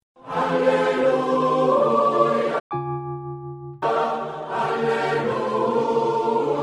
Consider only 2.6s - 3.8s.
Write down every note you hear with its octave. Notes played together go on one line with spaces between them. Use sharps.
D#2 C#3 F4 G#5 D6